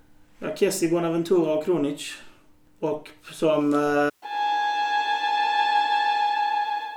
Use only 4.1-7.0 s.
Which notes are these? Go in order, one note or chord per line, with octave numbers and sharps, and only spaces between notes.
G#5 A5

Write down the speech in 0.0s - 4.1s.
Ja, Kessi, Bonaventura och Krunic. Och som uh,